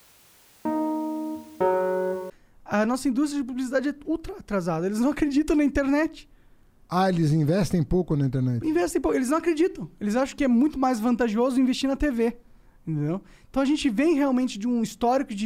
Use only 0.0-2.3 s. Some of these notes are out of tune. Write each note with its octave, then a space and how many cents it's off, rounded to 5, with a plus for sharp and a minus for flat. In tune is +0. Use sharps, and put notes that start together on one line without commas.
A#3 +0 D#4 +0
F#3 +0 G#4 +0